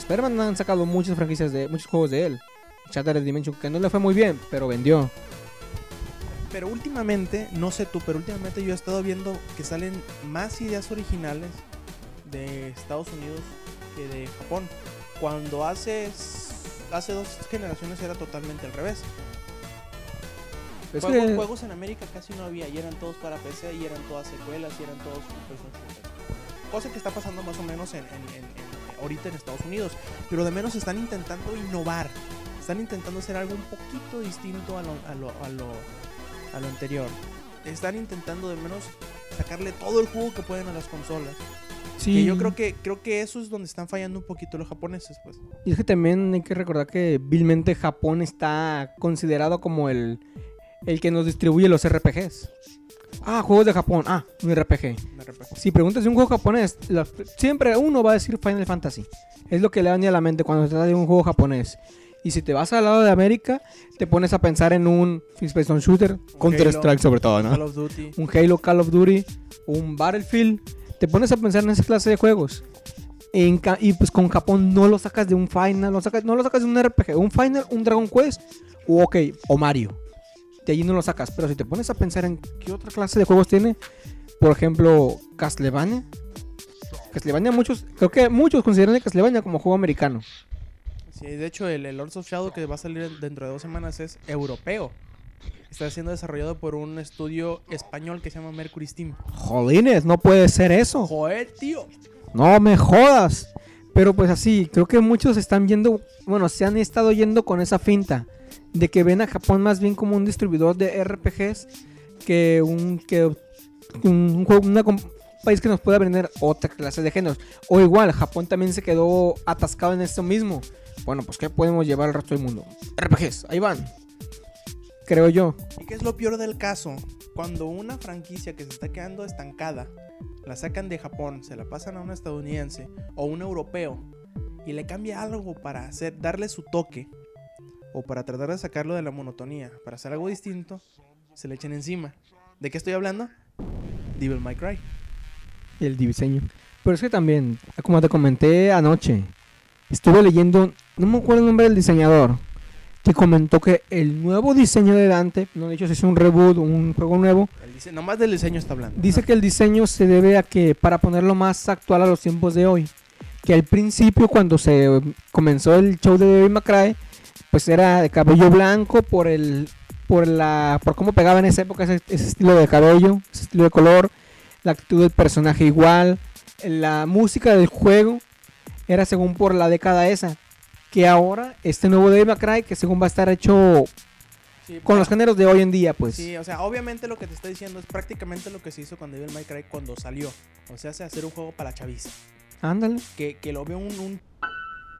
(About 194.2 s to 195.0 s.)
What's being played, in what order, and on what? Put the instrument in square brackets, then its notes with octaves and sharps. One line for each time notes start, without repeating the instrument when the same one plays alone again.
[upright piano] E6 F#6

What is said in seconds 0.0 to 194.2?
Spider-Man han sacado muchas franquicias de muchos juegos de él. Shattered Dimension, que no le fue muy bien, pero vendió. Pero últimamente, no sé tú, pero últimamente yo he estado viendo que salen más ideas originales de Estados Unidos que de Japón. Cuando hace, hace dos generaciones era totalmente al revés. Juegos, que- juegos en América casi no había y eran todos para PC y eran todas secuelas y eran todos. Cosa que está pasando más o menos en, en- en- en- ahorita en Estados Unidos. Pero de menos están intentando innovar. Están intentando hacer algo un poquito distinto a lo, a lo, a lo, a lo anterior. Están intentando de menos sacarle todo el jugo que pueden a las consolas. sí. Que yo creo que, creo que eso es donde están fallando un poquito los japoneses, pues. Y es que también hay que recordar que vilmente Japón está considerado como el, el que nos distribuye los RPGs. Ah, juegos de Japón. Ah, un RPG. repente. Si preguntas de un juego japonés, la- siempre uno va a decir Final Fantasy. Es lo que le da a la mente cuando se trata de un juego japonés. Y si te vas al lado de América, te pones a pensar en un First Shooter, Counter Strike sobre todo, Call ¿no? of Duty. Un Halo, Call of Duty, un Battlefield. Te pones a pensar en esa clase de juegos. En y pues con Japón no lo sacas de un Final, lo sacas, no lo sacas de un RPG, un Final, un Dragon Quest, o ok, o Mario. De allí no lo sacas. Pero si te pones a pensar en qué otra clase de juegos tiene, por ejemplo, Castlevania. Castlevania, muchos, creo que muchos consideran a Castlevania como juego americano. Sí, de hecho, el, el Lords of Shadow que va a salir dentro de dos semanas es europeo. Está siendo desarrollado por un estudio español que se llama Mercury Steam. Jolines, no puede ser eso. Joder, tío. No me jodas. Pero pues así, creo que muchos están viendo, bueno, se han estado yendo con esa finta de que ven a Japón más bien como un distribuidor de RPGs que un que un, un país que nos pueda vender otra clase de géneros. O igual, Japón también se quedó atascado en esto mismo. Bueno, pues ¿qué podemos llevar al resto del mundo? RPGs, ahí van. Creo yo. ¿Y qué es lo peor del caso? Cuando una franquicia que se está quedando estancada, la sacan de Japón, se la pasan a un estadounidense o un europeo y le cambia algo para hacer, darle su toque o para tratar de sacarlo de la monotonía, para hacer algo distinto, se le echan encima. ¿De qué estoy hablando? Devil May Cry. el diseño. Pero es que también, como te comenté anoche, estuve leyendo, no me acuerdo el nombre del diseñador, que comentó que el nuevo diseño de Dante, no he dicho si es un reboot, un juego nuevo, El nomás del diseño está hablando. dice que el diseño se debe a que, para ponerlo más actual a los tiempos de hoy, que al principio cuando se comenzó el show de Devil May Cry, pues era de cabello blanco por el por la por cómo pegaba en esa época ese, ese estilo de cabello, ese estilo de color, la actitud del personaje igual, la música del juego era según por la década esa, que ahora este nuevo Devil May Cry que según va a estar hecho Sí, con los para- géneros de hoy en día, pues. Sí, o sea, obviamente lo que te está diciendo es prácticamente lo que se hizo con Devil May Cry cuando salió. O sea, hace hacer un juego para la chaviza. Ándale. Que, que lo vea un, un